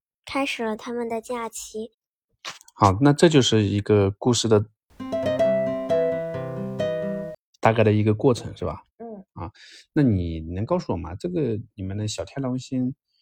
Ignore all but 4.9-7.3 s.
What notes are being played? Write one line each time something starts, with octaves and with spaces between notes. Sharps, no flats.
C4
E5
C3 D#5
G3 E5
C4
E3 E5
E3
C3
G3
E3 D#5
G3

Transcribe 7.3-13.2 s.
大概的一个过程，是吧？嗯啊，那你能告诉我吗？这个你们的小天狼星，